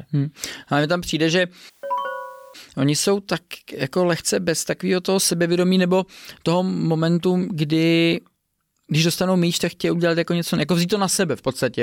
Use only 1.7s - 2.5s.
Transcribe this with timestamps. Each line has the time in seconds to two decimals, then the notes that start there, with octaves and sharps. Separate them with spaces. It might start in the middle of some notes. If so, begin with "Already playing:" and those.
1.83 C#5
1.90 B5
1.98 C#6
2.05 C5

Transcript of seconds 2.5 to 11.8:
oni jsou tak jako lehce bez takového toho sebevědomí nebo toho momentu, kdy když dostanou míč, tak chtějí udělat jako něco, jako vzít to na sebe v podstatě,